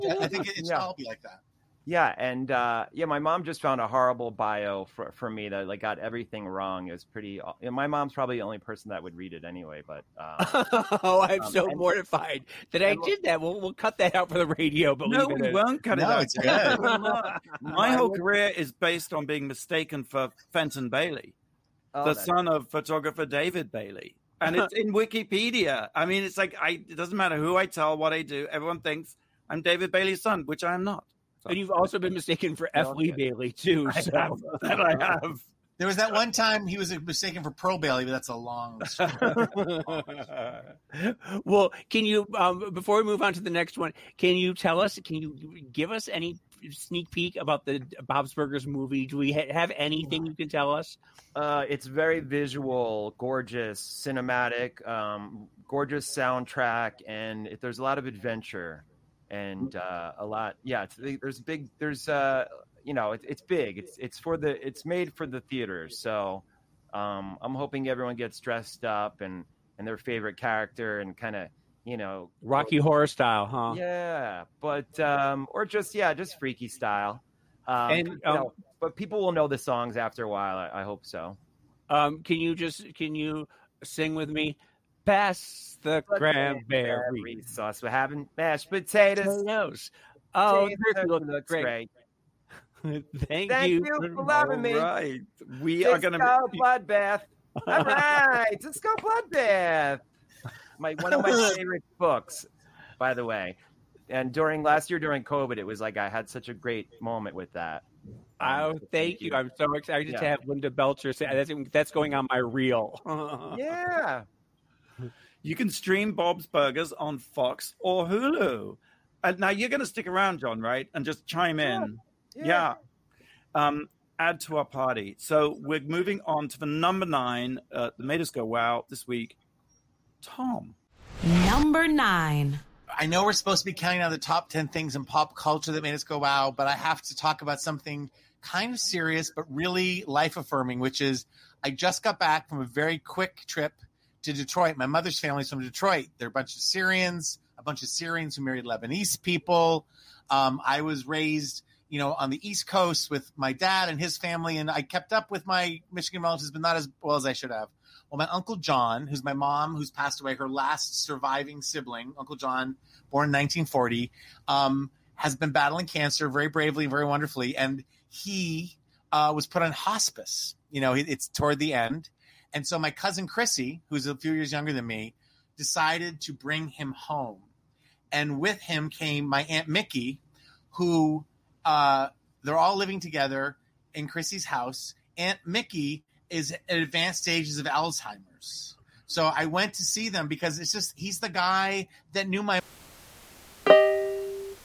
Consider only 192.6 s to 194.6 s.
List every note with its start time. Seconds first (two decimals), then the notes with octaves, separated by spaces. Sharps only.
193.66 G4 D#5